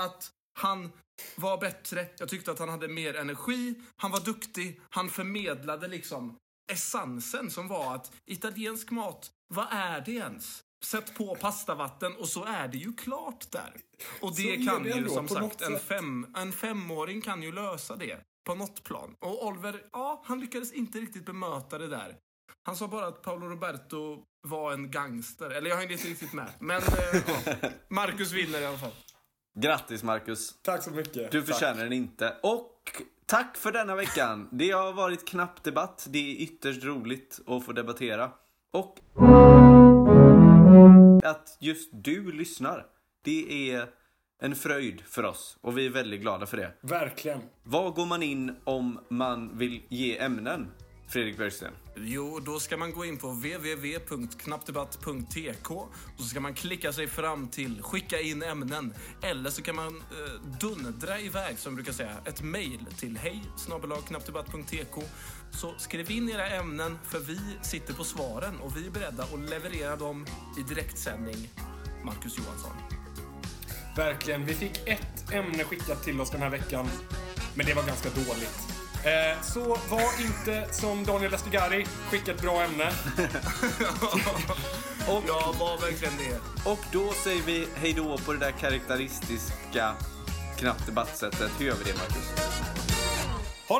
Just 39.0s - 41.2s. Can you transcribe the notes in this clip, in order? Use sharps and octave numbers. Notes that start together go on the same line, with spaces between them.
C#2 C#3 B3
E2 C#3 G#3
E3
F#3